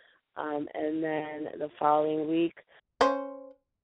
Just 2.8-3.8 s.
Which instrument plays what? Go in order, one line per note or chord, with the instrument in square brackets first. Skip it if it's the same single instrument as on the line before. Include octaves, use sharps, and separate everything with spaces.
[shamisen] C#4 C5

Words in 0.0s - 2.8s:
Um, and then the following week,